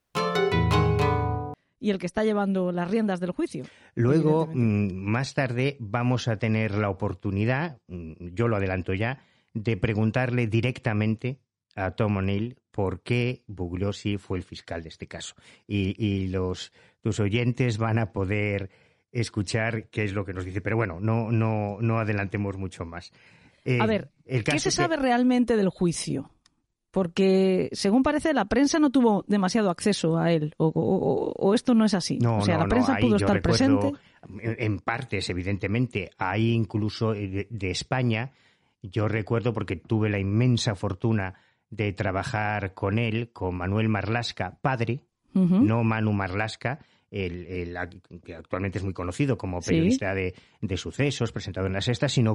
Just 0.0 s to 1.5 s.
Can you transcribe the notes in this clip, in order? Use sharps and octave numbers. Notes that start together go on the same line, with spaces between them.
F3 A4 D5
G4 G#4 F#5
E2 A2 B4
D#3 G#3 F#5
D3 B3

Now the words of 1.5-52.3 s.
y el que está llevando las riendas del juicio. Luego, mm, más tarde, vamos a tener la oportunidad, mm, yo lo adelanto ya, de preguntarle directamente a Tom O'Neill por qué Bugliosi fue el fiscal de este caso. Y, los tus oyentes van a poder escuchar qué es lo que nos dice. Pero bueno, no, no, no adelantemos mucho más. a ver, ¿qué se sabe realmente del juicio? Porque según parece la prensa no tuvo demasiado acceso a él o, esto no es así. No, o sea, la prensa pudo estar presente. En partes, evidentemente, hay incluso de, España. Yo recuerdo porque tuve la inmensa fortuna de trabajar con él, con Manuel Marlasca, padre, no Manu Marlasca, el, que actualmente es muy conocido como periodista de, de, sucesos, presentado en la sexta, sino